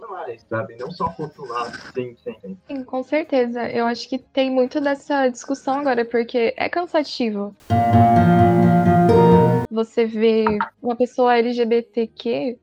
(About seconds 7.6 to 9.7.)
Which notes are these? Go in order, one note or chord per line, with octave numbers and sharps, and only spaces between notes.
A#2
A#2
F3
A#2
F3
F3
B2 A#4
B2